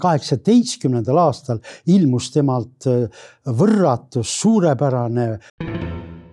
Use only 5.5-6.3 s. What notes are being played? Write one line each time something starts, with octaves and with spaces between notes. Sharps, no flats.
E3
A2
F3
E2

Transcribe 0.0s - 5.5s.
kaheksateistkümnendal aastal ilmus temalt äh, võrratus, suurepärane,